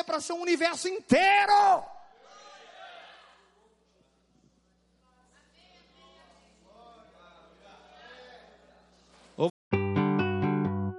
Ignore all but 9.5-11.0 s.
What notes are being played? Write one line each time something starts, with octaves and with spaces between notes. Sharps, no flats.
G2 G4
D3 G3
G2 F#4
D3 G3
G2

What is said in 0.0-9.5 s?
para ser um universo inteiro. Ou